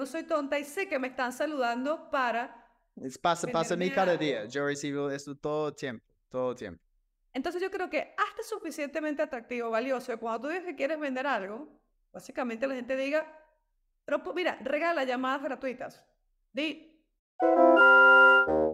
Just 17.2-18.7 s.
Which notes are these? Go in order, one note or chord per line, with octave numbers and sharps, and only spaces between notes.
E4 B4 C5 E5 F#5
C4 E4 F4
C4 G4 B5 F6
D#2